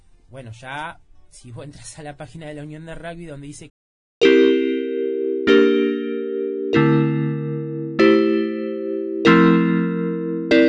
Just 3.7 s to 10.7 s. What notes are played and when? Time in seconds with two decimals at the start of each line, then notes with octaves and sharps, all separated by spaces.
4.22 C4 E4 G4 A#4
5.47 A#3 D4 G4 A#4
6.73 D3 A3 C4 E4 A#4
7.99 A3 E4 G4 C5
9.25 F3 A3 C4 E4 A#4
10.51 C4 E4 A#4 D5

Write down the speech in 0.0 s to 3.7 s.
bueno, ya si vos entras a la página de la Unión de Rugby donde dice